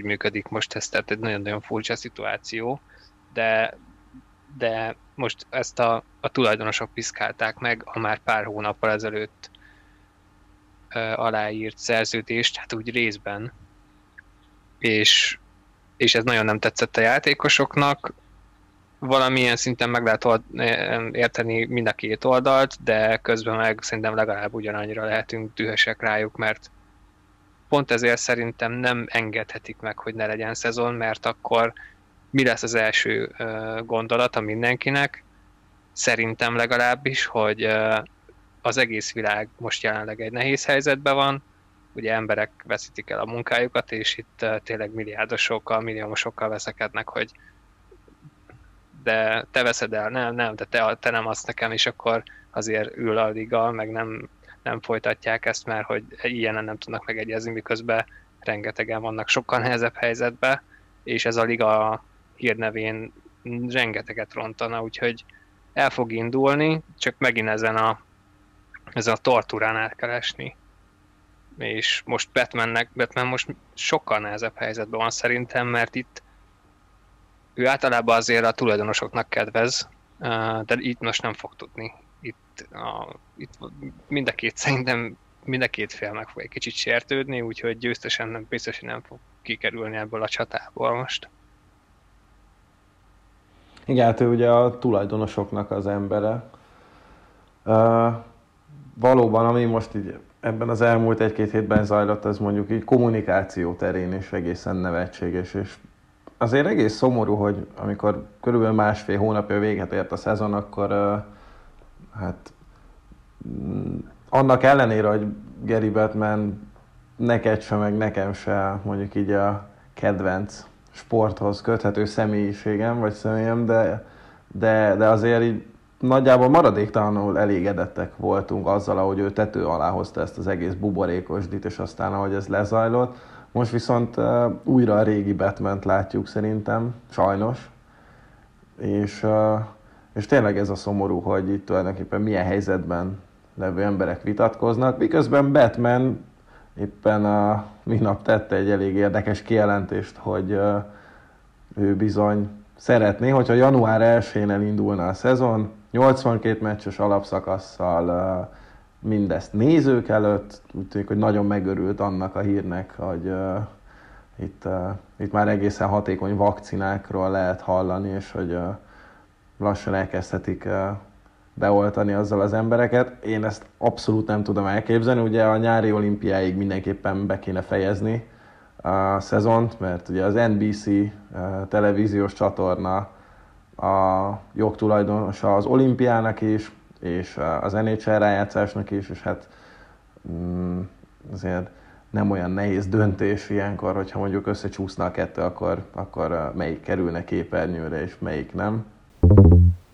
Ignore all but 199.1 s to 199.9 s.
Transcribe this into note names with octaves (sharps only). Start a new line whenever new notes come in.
F2
G#2
G2
E2
F2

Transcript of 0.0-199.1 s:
működik most ez, tehát egy nagyon-nagyon furcsa szituáció, de, de most ezt a, a tulajdonosok piszkálták meg a már pár hónappal ezelőtt aláírt szerződést, hát úgy részben, és, és ez nagyon nem tetszett a játékosoknak, valamilyen szinten meg lehet érteni mind a két oldalt, de közben meg szerintem legalább ugyanannyira lehetünk dühösek rájuk, mert pont ezért szerintem nem engedhetik meg, hogy ne legyen szezon, mert akkor mi lesz az első gondolata mindenkinek, szerintem legalábbis, hogy az egész világ most jelenleg egy nehéz helyzetben van, ugye emberek veszítik el a munkájukat, és itt tényleg milliárdosokkal, milliómosokkal veszekednek, hogy de te veszed el, nem, nem, de te, te nem azt nekem, és akkor azért ül a liga, meg nem nem folytatják ezt, mert hogy ilyenen nem tudnak megegyezni, miközben rengetegen vannak sokkal nehezebb helyzetben, és ez a liga hírnevén rengeteget rontana, úgyhogy el fog indulni, csak megint ezen a, ezen a tortúrán át kell esni. És most Batmannek, Batman most sokkal nehezebb helyzetben van szerintem, mert itt ő általában azért a tulajdonosoknak kedvez, de itt most nem fog tudni. Itt, a, itt mind a két szerintem mind a két fél meg fog egy kicsit sértődni, úgyhogy győztesen nem, biztos, hogy nem fog kikerülni ebből a csatából most. Igen, hát ő ugye a tulajdonosoknak az embere. Valóban, ami most így ebben az elmúlt egy-két hétben zajlott, az mondjuk így kommunikáció terén is egészen nevetséges, és azért egész szomorú, hogy amikor körülbelül másfél hónapja véget ért a szezon, akkor hát mm, annak ellenére, hogy Gary Batman neked se, meg nekem se mondjuk így a kedvenc sporthoz köthető személyiségem, vagy személyem, de, de, de azért így nagyjából maradéktalanul elégedettek voltunk azzal, ahogy ő tető alá hozta ezt az egész buborékosdit, és aztán ahogy ez lezajlott. Most viszont uh, újra a régi batman látjuk szerintem, sajnos. És, uh, és tényleg ez a szomorú, hogy itt tulajdonképpen milyen helyzetben levő emberek vitatkoznak, miközben Batman éppen a minap tette egy elég érdekes kijelentést, hogy uh, ő bizony szeretné, hogyha január 1-én elindulna a szezon, 82 meccses alapszakasszal uh, mindezt nézők előtt, úgy tűnik, hogy nagyon megörült annak a hírnek, hogy uh, itt, uh, itt már egészen hatékony vakcinákról lehet hallani, és hogy uh, lassan elkezdhetik uh, beoltani azzal az embereket. Én ezt abszolút nem tudom elképzelni. Ugye a nyári olimpiáig mindenképpen be kéne fejezni a szezont, mert ugye az NBC uh, televíziós csatorna a jogtulajdonosa az olimpiának is, és az NHL rájátszásnak is, és hát mm, azért nem olyan nehéz döntés ilyenkor, hogyha mondjuk összecsúszna a kettő, akkor, akkor melyik kerülne képernyőre, és melyik nem.